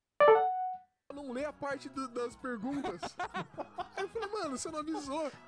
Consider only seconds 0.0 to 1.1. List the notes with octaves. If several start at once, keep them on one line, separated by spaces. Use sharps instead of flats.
D5
A4
F#5